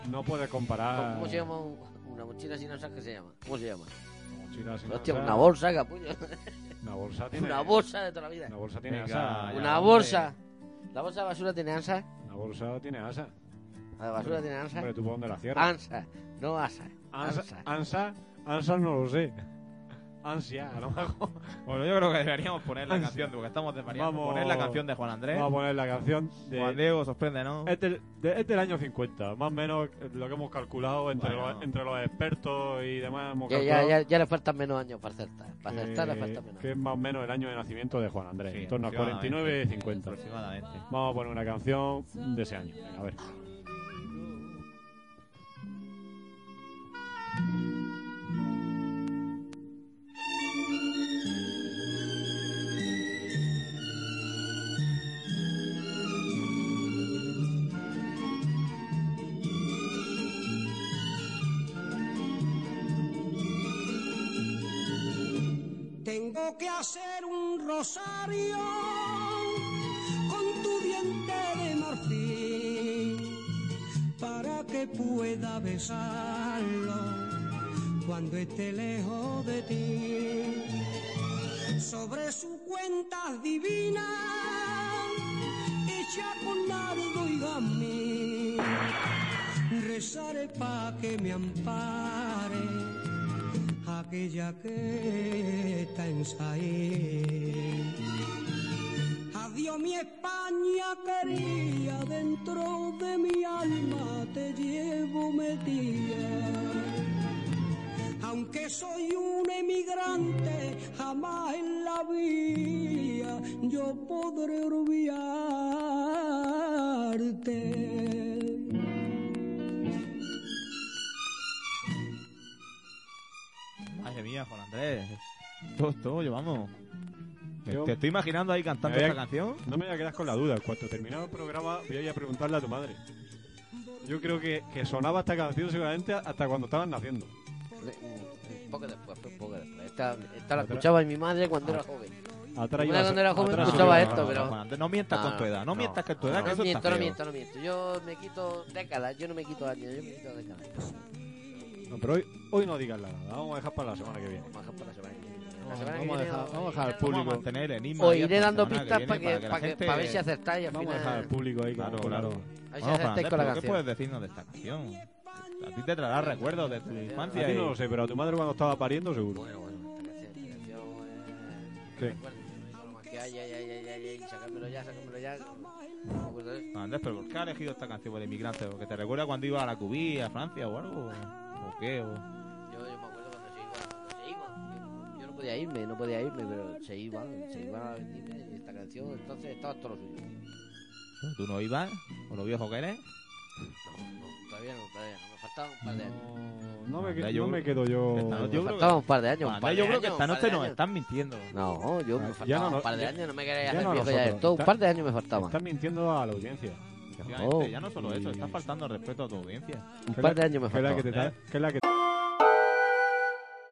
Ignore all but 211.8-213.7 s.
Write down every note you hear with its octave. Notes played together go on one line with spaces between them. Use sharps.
F4 F5 C6 D6
A4 B4 D#5 F#5 G5 F#6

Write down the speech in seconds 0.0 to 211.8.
No puede comparar. ¿Cómo se llama un, un una mochila sin asas, ¿qué se llama? ¿Cómo se llama? Mochila sin Hostia, asa. una bolsa, capullo. Una bolsa tiene. Una bolsa de toda la vida. Una bolsa tiene Venga, asa. Una bolsa. ¿La bolsa de basura tiene ansa? Una bolsa tiene asa. ¿La de basura tiene ansa? Hombre, ¿tú por dónde la cierras? Ansa, no asa. Ansa. ansa, ansa no lo sé. Ansia, a lo mejor. Bueno, yo creo que deberíamos poner la canción, porque estamos desvariando. Vamos. Poner la canción de Juan Andrés. Vamos a poner la canción de. Juan Diego, sorprende, ¿no? Es del, de- es del año 50, más o menos lo que hemos calculado entre, Bueno. los, entre los expertos y demás. Hemos Ya, ya, calculado ya, ya le faltan menos años para acertar. Para que- acertar le faltan menos. que es más o menos el año de nacimiento de Juan Andrés, Sí, en torno a aproximadamente. 49 50. Aproximadamente. Vamos a poner una canción de ese año. Venga, a ver. Tengo que hacer un rosario con tu diente de marfil para que pueda besarlo cuando esté lejos de ti. Sobre su cuenta divina, hecha con nardo y gamín, rezaré pa' que me ampare aquella que está en Saín. Adiós mi España quería, dentro de mi alma te llevo metida. Aunque soy un emigrante, jamás en la vida yo podré olvidarte. Madre mía, Juan Andrés. Todo, todo llevamos. Te- Yo- Te estoy imaginando ahí cantando a- esta canción. No me voy a quedar con la duda. Cuando terminado el programa, voy a ir a preguntarle a tu madre. Yo creo que, que sonaba esta canción seguramente hasta cuando estaban naciendo. Un poco después, un poco después. Esta, esta la escuchaba mi madre cuando era joven. Atrás cuando era joven atrás escuchaba esto, no, pero- Andrés, no mientas con tu edad. No, mientas que tu edad, que no eso miento, está no miento, no miento. Yo me quito décadas, yo no me quito años, yo me quito décadas. No, pero hoy, hoy no digas nada. Vamos a dejar para la semana que viene. Vamos a dejar para la semana que viene. La Vamos, que vamos a dejar, vamos a al Vamos a público. mantener enigma. Hasta iré dando pistas que para que, la para que, gente- para ver si acertáis al Vamos a dejar al público ahí. Claro, claro. A ver si Andrés, con la ¿pero ¿qué canción. puedes decirnos de esta canción? A ti te traerá recuerdos de tu A infancia. ti y- no lo sé, pero a tu madre cuando estaba pariendo seguro. Bueno, bueno, esta canción, esta canción, eh, ay, ay, ay, ay, ay, sacármelo ya, sacármelo ya. Andrés, ¿pero por qué has elegido esta canción por inmigrante? ¿Porque te recuerda cuando iba a la Cubí, a Francia o algo? ¿O qué? ¿O- Yo, yo me acuerdo cuando se iba, cuando se iba. Yo, yo no podía irme, no podía irme, pero se iban, se iban a venirme. Esta canción, entonces estaba todo lo suyo. ¿Tú no ibas? ¿O lo viejo que eres? No, no, todavía no, todavía no. Me faltaba un par de años. No, no me, que- Andrés, yo no me quedo yo. Noche faltaba que- un par de años. Juan un par Andrés, de yo creo que esta noche nos están mintiendo. No, yo Ah, me ya faltaba no un par de ya- años, no me queréis ya hacer no viejo ya todo. Un par de años me faltaba. Estás mintiendo a la audiencia. Efectivamente, ya no solo eso, estás faltando al respeto a tu audiencia. Un par de años me que es la que, te da, que es la que